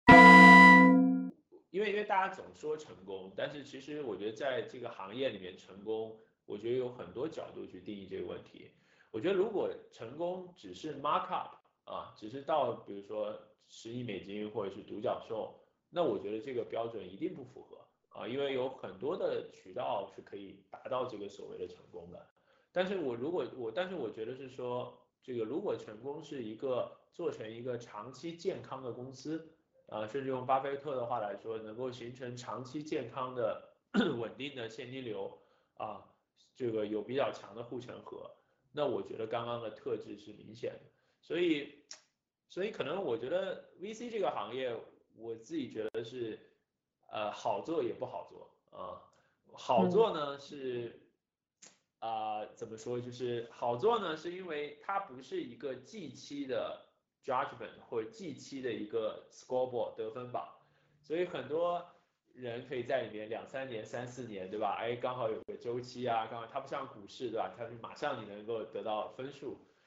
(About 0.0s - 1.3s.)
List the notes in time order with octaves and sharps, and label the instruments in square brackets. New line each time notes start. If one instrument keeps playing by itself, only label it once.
[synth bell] F#3 C4 [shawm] B5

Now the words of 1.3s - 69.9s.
因为因为大家总说成功，但是其实我觉得在这个行业里面成功，我觉得有很多角度去定义这个问题。我觉得如果成功只是 mark up 啊，只是到比如说十亿美金或者是独角兽，那我觉得这个标准一定不符合啊，因为有很多的渠道是可以达到这个所谓的成功的。但是我如果我但是我觉得是说这个如果成功是一个做成一个长期健康的公司。啊，甚至用巴菲特的话来说，能够形成长期健康的稳定的现金流啊，这个有比较强的护城河，那我觉得刚刚的特质是明显的。所以，所以可能我觉得 VC 这个行业，我自己觉得是呃好做也不好做啊。好做呢是啊怎么说？就是好做呢是因为它不是一个季期的。Judgment 或者季期的一个 scoreboard 得分榜，所以很多人可以在里面两三年、三四年，对吧？哎，刚好有个周期啊，刚好它不像股市，对吧？它是马上你能够得到分数